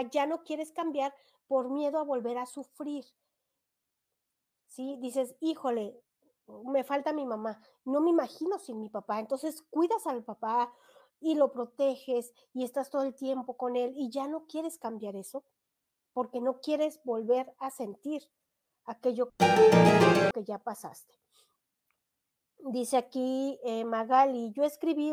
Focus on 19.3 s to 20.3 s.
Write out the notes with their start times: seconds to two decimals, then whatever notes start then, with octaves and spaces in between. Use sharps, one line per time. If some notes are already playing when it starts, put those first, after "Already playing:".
19.40 G2 B3 A#4 G5 G#5 A#5
19.56 A4
19.72 A#2 F3 A#3 D#4
19.85 G#3 G#4 A#4 E5
20.00 F4 G4 G#4 C5 C#5
20.15 G3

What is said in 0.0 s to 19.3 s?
ya no quieres cambiar por miedo a volver a sufrir. ¿Sí? Dices, híjole, me falta mi mamá, no me imagino sin mi papá, entonces cuidas al papá y lo proteges y estás todo el tiempo con él y ya no quieres cambiar eso porque no quieres volver a sentir aquello